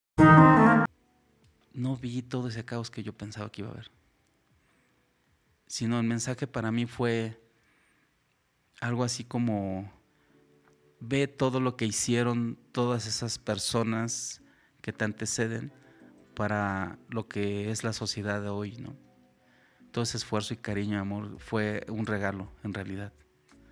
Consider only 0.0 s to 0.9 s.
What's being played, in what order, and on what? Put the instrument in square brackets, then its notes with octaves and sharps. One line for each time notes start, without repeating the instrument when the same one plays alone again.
[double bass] D#3 [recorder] D#4
[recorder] C4
A3
A#3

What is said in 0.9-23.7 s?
No vi todo ese caos que yo pensaba que iba a haber. Sino el mensaje para mí fue algo así como ve todo lo que hicieron todas esas personas que te anteceden para lo que es la sociedad de hoy, ¿no? Todo ese esfuerzo y cariño y amor fue un regalo, en realidad.